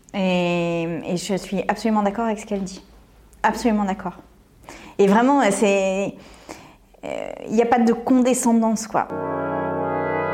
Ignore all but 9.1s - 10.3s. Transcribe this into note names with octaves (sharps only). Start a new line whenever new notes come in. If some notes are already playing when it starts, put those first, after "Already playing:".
Already playing: F#2 D#3 A3 C#4
E4 G#4
G#4 B4